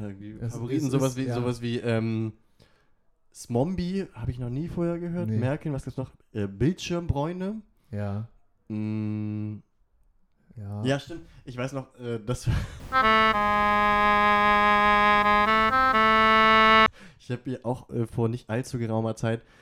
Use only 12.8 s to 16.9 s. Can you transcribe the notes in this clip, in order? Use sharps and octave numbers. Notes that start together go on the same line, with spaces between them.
C4
A3
G#3
G#3
A3
C4
A3